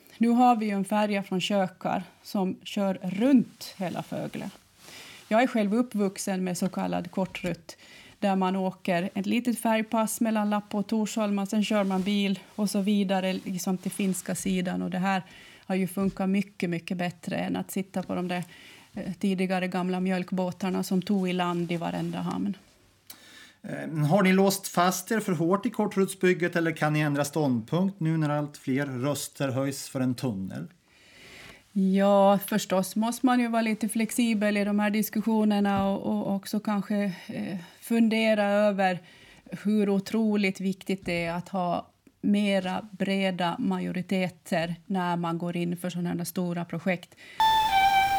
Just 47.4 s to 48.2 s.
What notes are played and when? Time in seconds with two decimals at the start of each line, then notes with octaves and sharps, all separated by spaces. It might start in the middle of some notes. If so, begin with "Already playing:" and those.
Already playing: A5
47.71 G5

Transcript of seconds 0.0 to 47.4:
Nu har vi en färja från Kökar som kör runt hela Fögle. Jag är själv uppvuxen med så kallad kortrutt där man åker ett litet färgpass mellan Lappo och Torsholm och sen kör man bil och så vidare liksom till finska sidan. Och det här har ju funkat mycket, mycket bättre än att sitta på de där eh, tidigare gamla mjölkbåtarna som tog i land i varenda hamn. Eh, har ni låst fast er för hårt i kortrutsbygget eller kan ni ändra ståndpunkt nu när allt fler röster höjs för en tunnel? Ja, förstås måste man ju vara lite flexibel i de här diskussionerna och, och också kanske eh, fundera över hur otroligt viktigt det är att ha mera breda majoriteter när man går in för sådana här stora projekt.